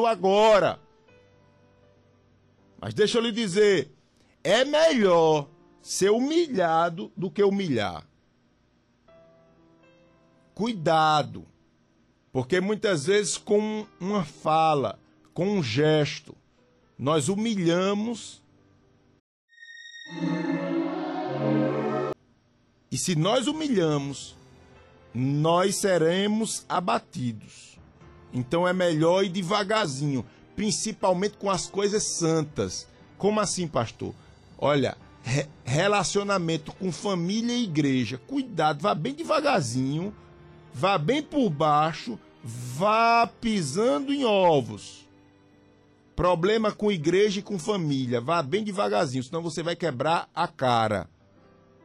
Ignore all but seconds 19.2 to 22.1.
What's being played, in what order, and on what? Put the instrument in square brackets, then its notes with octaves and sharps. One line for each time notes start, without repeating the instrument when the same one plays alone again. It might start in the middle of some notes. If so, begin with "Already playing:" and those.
[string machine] A#6
E3 F3 C#4 D#4 A5 C7
C#4 E4
D#4 F4 F#4
C#3 A3 C4 D#4 C5
F#4 A4 D#5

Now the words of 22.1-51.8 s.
e se nós humilhamos, nós seremos abatidos. Então é melhor ir devagarzinho principalmente com as coisas santas. Como assim, pastor? Olha, re relacionamento com família e igreja. Cuidado, vá bem devagarzinho, vá bem por baixo, vá pisando em ovos. Problema com igreja e com família. Vá bem devagarzinho, senão você vai quebrar a cara.